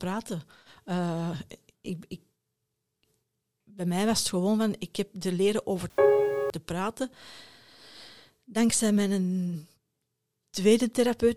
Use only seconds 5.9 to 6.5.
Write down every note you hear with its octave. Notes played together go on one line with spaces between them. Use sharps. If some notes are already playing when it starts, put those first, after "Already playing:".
G#4 C#5